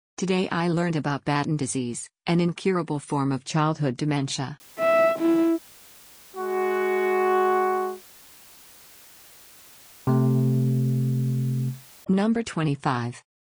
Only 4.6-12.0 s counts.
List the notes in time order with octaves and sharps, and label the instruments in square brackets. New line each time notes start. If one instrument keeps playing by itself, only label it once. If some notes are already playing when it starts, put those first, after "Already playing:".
[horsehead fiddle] E5
E4
[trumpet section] G#3 F#4
[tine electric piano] C3 A3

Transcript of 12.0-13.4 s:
Number 25.